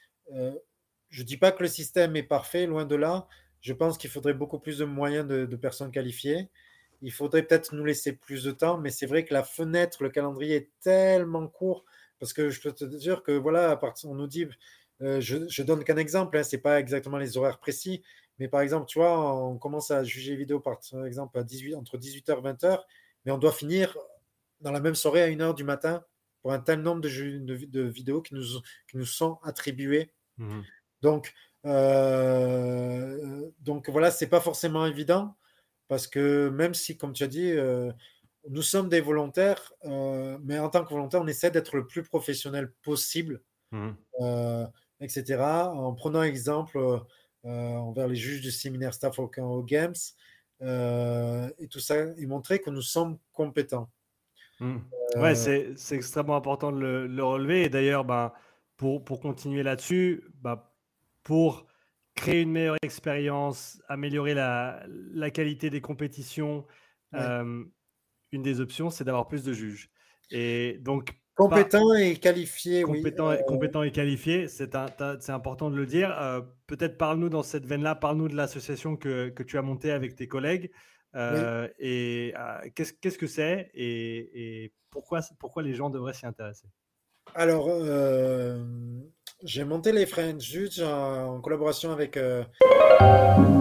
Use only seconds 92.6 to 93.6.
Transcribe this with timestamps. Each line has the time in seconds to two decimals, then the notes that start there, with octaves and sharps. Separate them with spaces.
92.61 C5
92.71 C#5
92.80 D#5
92.90 F5
93.00 G2 G5
93.37 D#3 G3 C#4